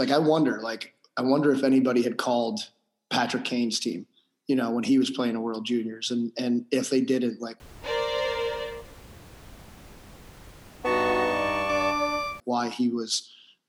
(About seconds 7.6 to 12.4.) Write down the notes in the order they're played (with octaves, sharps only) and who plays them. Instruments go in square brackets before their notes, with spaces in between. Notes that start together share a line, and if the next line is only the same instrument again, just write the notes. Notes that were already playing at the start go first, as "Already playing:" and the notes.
[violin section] A#4 C5 D5
[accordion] G2 A5 C#6 [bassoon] B3 [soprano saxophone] D#4 [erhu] F#4
[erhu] D5
[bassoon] D4 [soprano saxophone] D6